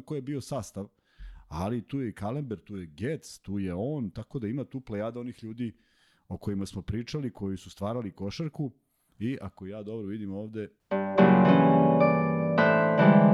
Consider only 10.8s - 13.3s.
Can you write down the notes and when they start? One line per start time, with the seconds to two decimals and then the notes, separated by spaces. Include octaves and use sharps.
10.91 G2
11.17 G2 A#2 C#3 F#3 A#3 E4
11.45 E3 C#4
12.00 D5
12.58 A2 C5 E5 F#6
12.97 D3 E3 G3 G#3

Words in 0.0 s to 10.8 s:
ko je bio sastav, ali tu je i Kalember, tu je Gets, tu je on, tako da ima tu plejada onih ljudi o kojima smo pričali, koji su stvarali košarku i ako ja dobro vidim ovde,